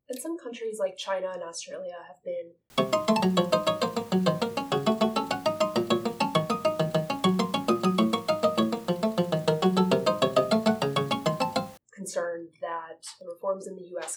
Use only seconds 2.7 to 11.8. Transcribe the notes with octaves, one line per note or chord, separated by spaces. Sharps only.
C3 C#6
D#4 C6
A3 C6
A5
F#3 A#5
F3 C#5
D#4 C5
D#4 C#5
A#3 C5
A#3
F#3
D#3 C5
A#3 A#4
C#4
C#3 F#4
A3 F#4
A3 F#4
C#4 A4
C#4 F#5
D#4 A#5
D#4 C6
A#2 A#5
A#2 C#5
A#3
C#4 A5
D#3 C#6
A#3 D#6
D#4
D#3
D#3
C#4
F#3 C#6
A#3 C6
C#4 C#6
A#2 D#6
F#3 D#6
A2 C#6
A#3 C#6
D#4 F5
A#3 D#5
A2 C#5
A#3
F3
A3
F3
D#3
D#3 A#4
F#3 F#4
F#3 A4
C3 A#4
D#4 C5
C3 C#5
C3 D#5
A3 F5
A3 F#5
C#3 A#5
C#3 C#6
C#4 C#6
D#3 C6
C4 A5
C4 F5